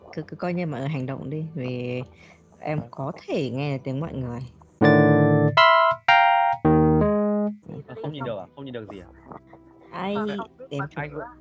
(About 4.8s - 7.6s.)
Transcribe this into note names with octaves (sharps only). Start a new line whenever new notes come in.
A2 D3 D#3 D5 A6
E5 B5 C6 E6 F6
F5 G5 A#5
D#2 D#3
G#3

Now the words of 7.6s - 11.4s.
Không nhìn được à? Không nhìn được gì à? ai chục anh cửa.